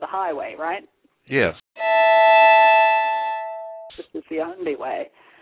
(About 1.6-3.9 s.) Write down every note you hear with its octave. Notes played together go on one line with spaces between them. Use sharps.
E5 A5